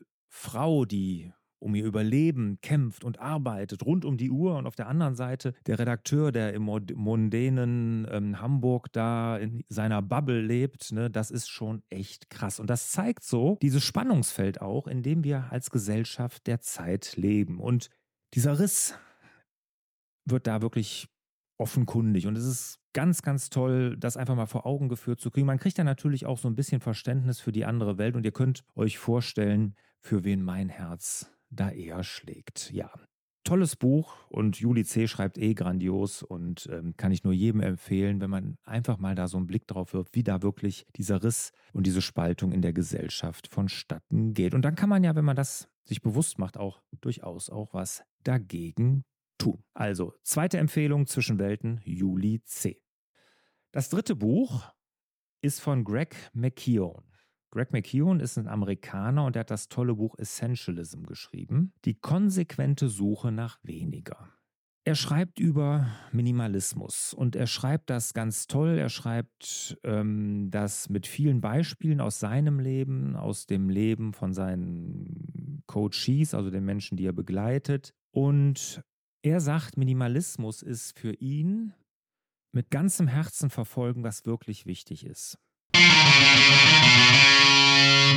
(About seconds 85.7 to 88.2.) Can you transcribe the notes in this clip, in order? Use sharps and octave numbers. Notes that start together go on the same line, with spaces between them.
F3
D#3
C#3
C#3
C#3
C#3
D#3
B2
B2
C#3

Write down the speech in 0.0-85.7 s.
Frau, die um ihr Überleben kämpft und arbeitet rund um die Uhr und auf der anderen Seite der Redakteur, der im mondänen ähm, Hamburg da in seiner Bubble lebt, ne, das ist schon echt krass. Und das zeigt so dieses Spannungsfeld auch, in dem wir als Gesellschaft der Zeit leben. Und dieser Riss wird da wirklich offenkundig. Und es ist ganz, ganz toll, das einfach mal vor Augen geführt zu kriegen. Man kriegt da natürlich auch so ein bisschen Verständnis für die andere Welt und ihr könnt euch vorstellen, für wen mein Herz da eher schlägt. Ja. tolles Buch und Juli C. schreibt eh grandios und ähm, kann ich nur jedem empfehlen, wenn man einfach mal da so einen Blick drauf wirft, wie da wirklich dieser Riss und diese Spaltung in der Gesellschaft vonstatten geht. Und dann kann man ja, wenn man das sich bewusst macht, auch durchaus auch was dagegen tun. Also, zweite Empfehlung zwischen Welten, Juli C. Das dritte Buch ist von Greg McKeown. Greg McKeown ist ein Amerikaner und er hat das tolle Buch Essentialism geschrieben. Die konsequente Suche nach weniger. Er schreibt über Minimalismus und er schreibt das ganz toll. Er schreibt ähm, das mit vielen Beispielen aus seinem Leben, aus dem Leben von seinen Coaches, also den Menschen, die er begleitet. Und er sagt, Minimalismus ist für ihn mit ganzem Herzen verfolgen, was wirklich wichtig ist.